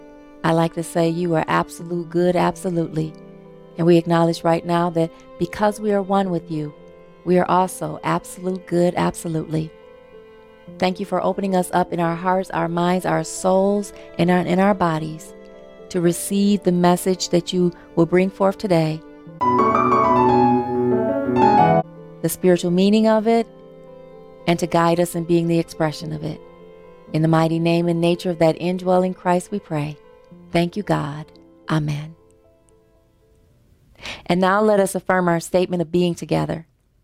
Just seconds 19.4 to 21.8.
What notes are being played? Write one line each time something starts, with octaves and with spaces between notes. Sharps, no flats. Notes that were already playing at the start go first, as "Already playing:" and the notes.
B2 B5
A3 C#6
B2 D6
A3 C#6
B2 B5
A5
B2 G#5
B2
B2
B2
A3
C#4
B2
A5
G#3 G#5
E3 F#5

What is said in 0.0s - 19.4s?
I like to say you are absolute good, absolutely. And we acknowledge right now that because we are one with you, we are also absolute good, absolutely. Thank you for opening us up in our hearts, our minds, our souls, and our, in our bodies to receive the message that you will bring forth today,